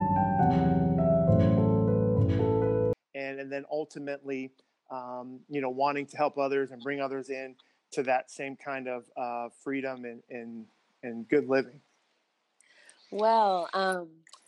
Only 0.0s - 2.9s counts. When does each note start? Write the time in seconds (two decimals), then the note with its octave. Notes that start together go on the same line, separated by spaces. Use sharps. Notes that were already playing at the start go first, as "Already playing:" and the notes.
Already playing: A1 G2 D#3 F#3 A5
0.16 G5
0.39 E2 C3 F#3 F#5
0.98 E5
1.27 A1 A2 F#3 C5
1.57 A4
1.88 B4
2.17 A1 A2 E3 B4
2.39 A4
2.62 B4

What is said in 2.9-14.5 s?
and, and then ultimately um, you know wanting to help others and bring others in to that same kind of uh, freedom and, and and good living well um,